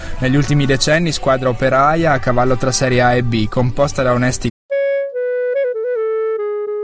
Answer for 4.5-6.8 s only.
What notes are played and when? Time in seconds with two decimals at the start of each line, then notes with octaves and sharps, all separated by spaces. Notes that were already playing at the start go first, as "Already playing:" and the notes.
4.71 C#5
5.14 B4
5.55 C#5
5.64 B4
5.74 A4
5.84 B4
5.96 A4
6.38 G#4
6.67 G#4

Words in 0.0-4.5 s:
Negli ultimi decenni squadra operaia a cavallo tra Serie A e B, composta da onesti